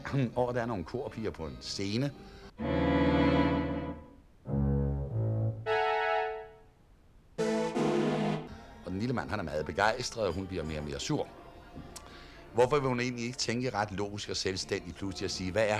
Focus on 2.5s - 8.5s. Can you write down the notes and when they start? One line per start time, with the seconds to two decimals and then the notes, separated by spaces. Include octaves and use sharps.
2.60 D#2 C#3 F3 D4 E4 B4
4.47 C#2
5.10 A1
5.66 A4 E5 F#5 G#5 A#5
7.38 E3 A3 A4 B4
7.75 D#3 G#3 A3 B3 F4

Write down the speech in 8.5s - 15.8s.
Og den lille mand, han er meget begejstret, og hun bliver mere og mere sur. Hvorfor vil hun egentlig ikke tænke ret logisk og selvstændigt pludselig at sige, hvad er